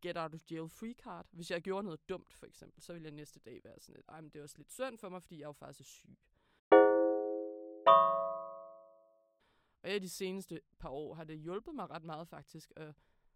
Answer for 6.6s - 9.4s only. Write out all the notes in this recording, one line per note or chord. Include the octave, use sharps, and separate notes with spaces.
E4 G#4 C5 D#5 F#5
C#5 E5 B5 C#6 D#6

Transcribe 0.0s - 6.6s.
get out of jail free card. Hvis jeg gjorde noget dumt, for eksempel, så ville jeg næste dag være sådan lidt, ej, men det er også lidt synd for mig, fordi jeg er jo faktisk er syg.